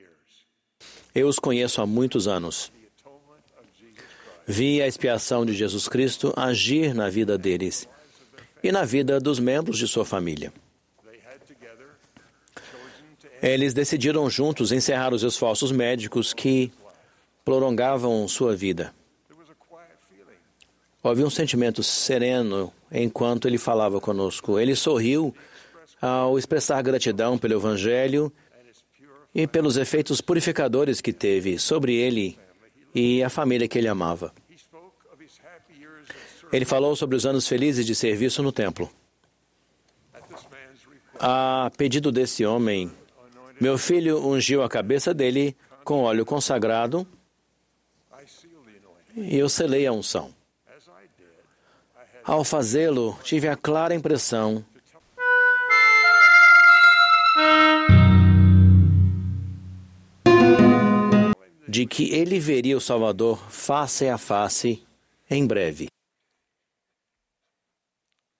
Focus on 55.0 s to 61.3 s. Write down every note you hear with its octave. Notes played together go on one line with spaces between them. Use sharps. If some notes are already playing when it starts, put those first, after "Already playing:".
B4
A4 C7
F5
E6
D#4
F#2 B2 D#3
F4
B3
G#3
G#3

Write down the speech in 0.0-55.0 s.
Eu os conheço há muitos anos. Vi a expiação de Jesus Cristo agir na vida deles e na vida dos membros de sua família. Eles decidiram juntos encerrar os esforços médicos que prolongavam sua vida. Houve um sentimento sereno enquanto ele falava conosco. Ele sorriu ao expressar gratidão pelo Evangelho e pelos efeitos purificadores que teve sobre ele e a família que ele amava. Ele falou sobre os anos felizes de serviço no templo. A pedido desse homem, meu filho ungiu a cabeça dele com óleo consagrado e eu selei a unção. Ao fazê-lo, tive a clara impressão